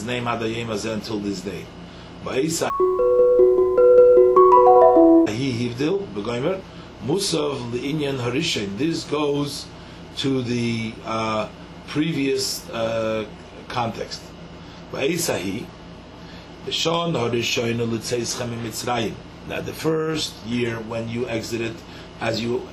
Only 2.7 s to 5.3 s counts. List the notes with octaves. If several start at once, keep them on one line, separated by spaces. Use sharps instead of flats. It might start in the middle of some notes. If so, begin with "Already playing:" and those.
Already playing: C#6
F#4
B4
B4
F#4
F#4
B4
B4
F#4
F#4 C#6
B5
B4
F#5
B4
E5
E4 E5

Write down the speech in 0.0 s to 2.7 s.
name adayim until this day. Ba'isa